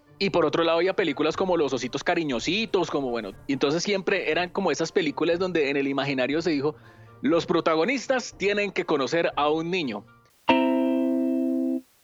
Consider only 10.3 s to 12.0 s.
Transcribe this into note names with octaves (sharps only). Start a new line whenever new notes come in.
C4 E4 C5 E5 A#5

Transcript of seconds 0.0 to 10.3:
Y por otro lado había películas como Los ositos cariñositos, como bueno, y entonces siempre eran como esas películas donde en el imaginario se dijo, los protagonistas tienen que conocer a un niño,